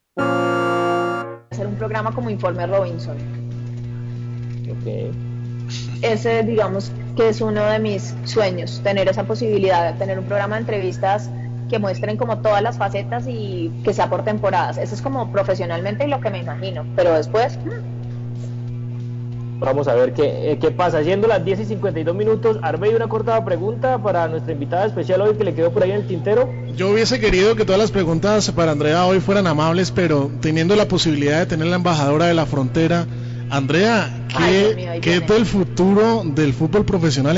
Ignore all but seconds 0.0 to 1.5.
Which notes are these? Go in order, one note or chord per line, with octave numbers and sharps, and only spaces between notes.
A#2 F3 A#3 C#4 F6